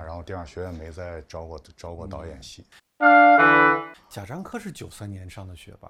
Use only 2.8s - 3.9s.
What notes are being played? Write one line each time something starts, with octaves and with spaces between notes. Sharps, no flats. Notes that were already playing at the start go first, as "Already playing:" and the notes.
D4 F5
D3 E3 B4